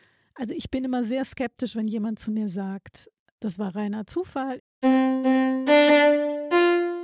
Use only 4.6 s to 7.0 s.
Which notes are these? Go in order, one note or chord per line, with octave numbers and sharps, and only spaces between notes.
C4
C4
D4
F4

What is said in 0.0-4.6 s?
Also ich bin immer sehr skeptisch, wenn jemand zu mir sagt, das war reiner Zufall,